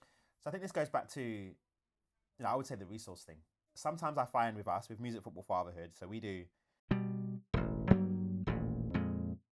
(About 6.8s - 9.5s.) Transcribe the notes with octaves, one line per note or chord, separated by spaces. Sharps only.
B2 G3
E1 A1
G2 F#3 G3 A#3
D#1 A1 A#2
F2 A#2 G#3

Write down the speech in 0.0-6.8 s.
So, I think this goes back to, you know, I would say the resource thing. Sometimes I find with us, with Music Football Fatherhood, so we do